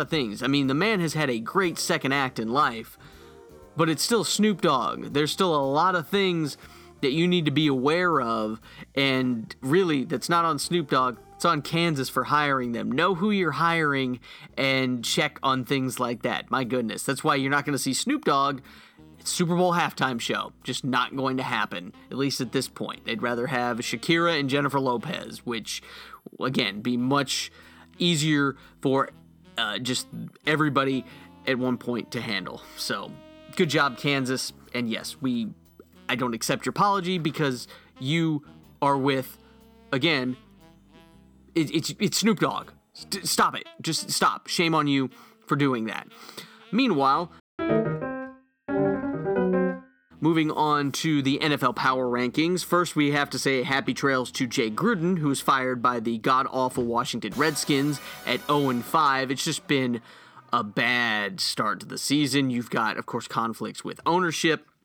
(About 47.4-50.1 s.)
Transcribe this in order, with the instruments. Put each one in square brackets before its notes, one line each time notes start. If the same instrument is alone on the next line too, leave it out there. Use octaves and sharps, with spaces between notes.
[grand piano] E4
[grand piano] D#3 D#4 [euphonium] A3
[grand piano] D#3 D#4
C4
[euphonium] G3 [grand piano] C#4
[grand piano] D3 D4
C#4
C4
C#4
D#3 D#4
G3 G4
[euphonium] F#3 [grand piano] B3 B4
[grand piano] C4 C5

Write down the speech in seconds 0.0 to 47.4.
of things. I mean, the man has had a great second act in life, but it's still Snoop Dogg. There's still a lot of things that you need to be aware of, and really, that's not on Snoop Dogg. It's on Kansas for hiring them. Know who you're hiring and check on things like that. My goodness, that's why you're not going to see Snoop Dogg Super Bowl halftime show. Just not going to happen, at least at this point. They'd rather have Shakira and Jennifer Lopez, which, again, be much easier for uh, just everybody at one point to handle. So, good job, Kansas. And yes, we, I don't accept your apology because you are with, again, it, it's it's Snoop Dogg. St- stop it. Just stop. Shame on you for doing that. Meanwhile,